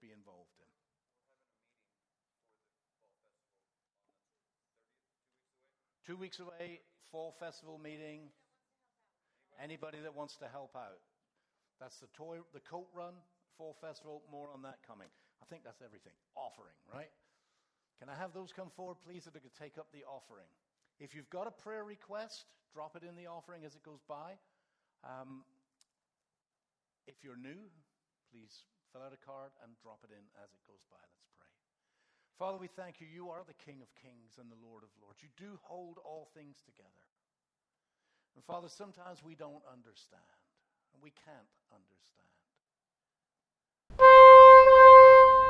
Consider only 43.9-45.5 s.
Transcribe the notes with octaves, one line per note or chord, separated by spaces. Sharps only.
C5
C5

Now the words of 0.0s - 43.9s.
be involved in. Two weeks away, Fall Festival meeting. Anybody that wants to help out. That's the toy, the coat run, Fall Festival. More on that coming. I think that's everything. Offering, right? Can I have those come forward, please, that are going to take up the offering? If you've got a prayer request, drop it in the offering as it goes by. Um, if you're new, please fill out a card and drop it in as it goes by. Let's pray. Father, we thank you. You are the King of kings and the Lord of lords. You do hold all things together. And Father, sometimes we don't understand, and we can't understand.